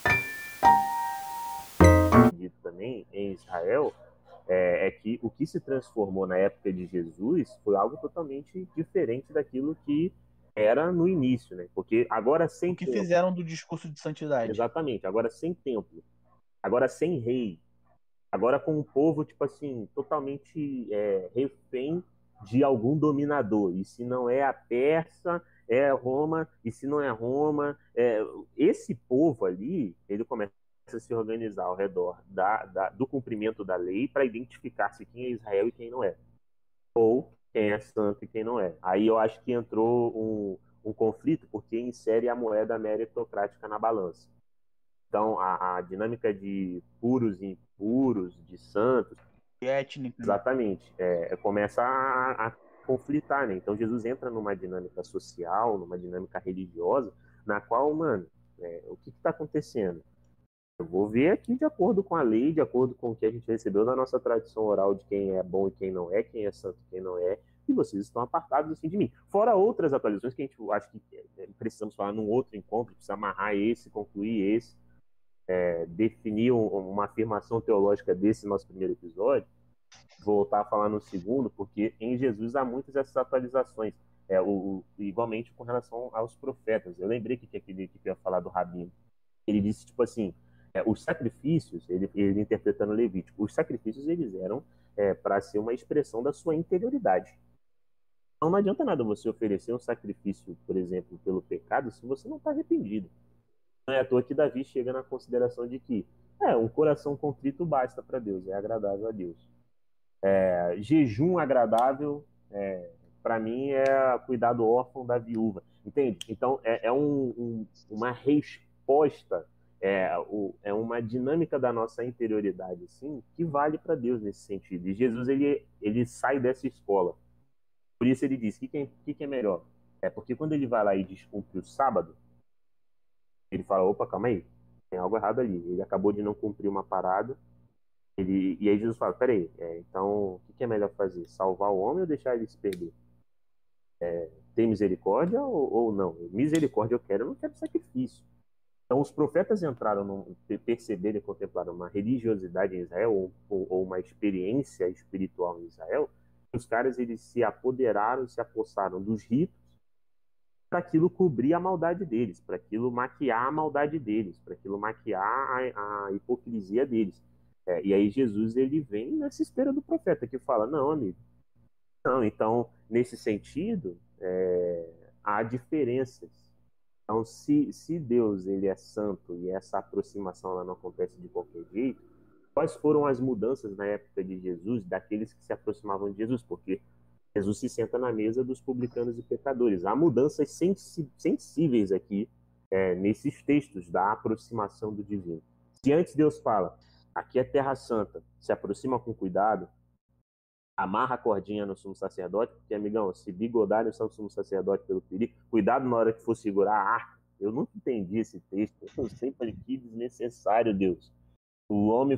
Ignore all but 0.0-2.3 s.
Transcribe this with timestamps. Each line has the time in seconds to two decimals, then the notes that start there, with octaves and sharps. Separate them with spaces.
0.06 A6 D7
0.63 G5 A#5
1.80 F2 D#4 C5 B6
2.12 B1 A#2 C#6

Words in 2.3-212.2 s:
dito também em Israel, é, é que o que se transformou na época de Jesus foi algo totalmente diferente daquilo que era no início, né? Porque agora sem O que templo- fizeram do discurso de santidade. Exatamente, agora sem templo, agora sem rei, agora com um povo, tipo assim, totalmente é, refém de algum dominador. E se não é a Persa, é Roma, e se não é Roma, é... esse povo ali, ele começa a se organizar ao redor da, da- do cumprimento da lei para identificar-se quem é Israel e quem não é. Ou quem é santo e quem não é. Aí eu acho que entrou um, um conflito porque insere a moeda meritocrática na balança. Então, a, a dinâmica de puros e impuros, de santos, étnica. exatamente, é, começa a, a conflitar, né? Então, Jesus entra numa dinâmica social, numa dinâmica religiosa, na qual, mano, é, o que está acontecendo? Eu vou ver aqui de acordo com a lei, de acordo com o que a gente recebeu na nossa tradição oral de quem é bom e quem não é, quem é santo e quem não é, e vocês estão apartados assim de mim. Fora outras atualizações que a gente acho que é, precisamos falar num outro encontro, precisa amarrar esse, concluir esse, é, definir um- uma afirmação teológica desse nosso primeiro episódio, voltar a falar no segundo, porque em Jesus há muitas dessas atualizações. É, o, igualmente com relação aos profetas. Eu lembrei que, que aquele que ia falar do Rabino. Ele disse, tipo assim, é, os sacrifícios, ele, ele interpretando Levítico, os sacrifícios eles eram para ser uma expressão da sua interioridade. Então não adianta nada você oferecer um sacrifício, por exemplo, pelo pecado, se você não está arrependido. Não é à toa que Davi chega na consideração de que é, um coração contrito basta para Deus, é agradável a Deus. É, jejum agradável, é, para mim, é cuidar do órfão da viúva. Entende? Então, é, é um- um- uma resposta, é, o- é uma dinâmica da nossa interioridade, assim, que vale para Deus nesse sentido. E Jesus, ele, ele sai dessa escola. Por isso ele diz: o que, que, é, que, que é melhor? É porque quando ele vai lá e descumpre o sábado, ele fala: opa, calma aí, tem algo errado ali. Ele acabou de não cumprir uma parada. Ele, e aí Jesus fala: peraí, é, então o que, é melhor fazer? Salvar o homem ou deixar ele se perder? É, tem misericórdia ou, ou, não? Misericórdia eu quero, eu não quero sacrifício. Então os profetas entraram, perceberam e contemplaram uma religiosidade em Israel ou, ou uma experiência espiritual em Israel. Os caras eles se apoderaram, se apossaram dos ritos para aquilo cobrir a maldade deles, para aquilo maquiar a maldade deles, para aquilo maquiar a, a hipocrisia deles. É, e aí Jesus ele vem nessa esteira do profeta que fala não, amigo, não. Então nesse sentido é, há diferenças então, se, se Deus ele é santo e essa aproximação ela não acontece de qualquer jeito, quais foram as mudanças na época de Jesus daqueles que se aproximavam de Jesus? Porque Jesus se senta na mesa dos publicanos e pecadores. Há mudanças sensíveis aqui é, nesses textos da aproximação do divino. Se antes Deus fala, aqui é terra santa, se aproxima com cuidado, amarra a cordinha no sumo sacerdote, porque, amigão, se bigodarem o sumo sacerdote pelo perigo, cuidado na hora que for segurar a arca. Eu nunca entendi esse texto. Eu sempre que desnecessário, Deus. O homem